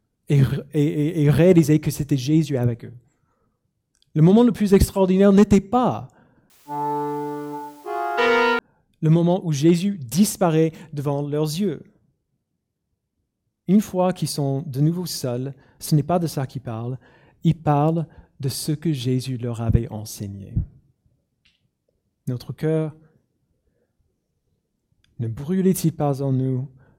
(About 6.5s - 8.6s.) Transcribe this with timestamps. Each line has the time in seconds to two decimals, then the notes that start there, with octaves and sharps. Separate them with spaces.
6.68 D3 D4
7.85 F4 F#4 G#4
8.17 B3 A#4